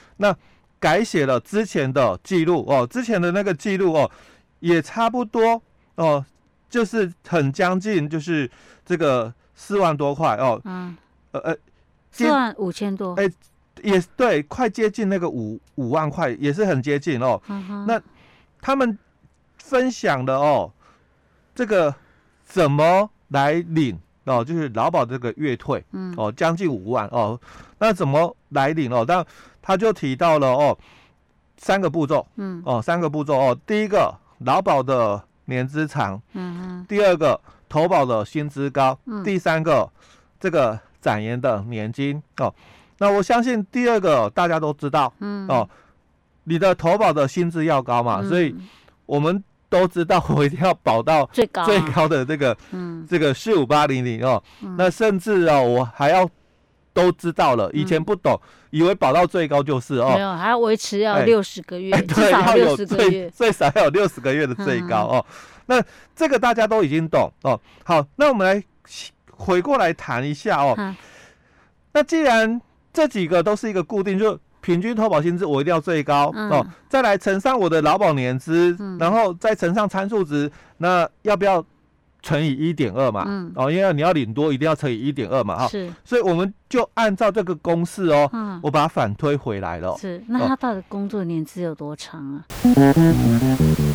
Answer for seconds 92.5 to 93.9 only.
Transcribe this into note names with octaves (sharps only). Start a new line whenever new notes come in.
B3
C#3
E3
B1
A#2
C3
D#2
D2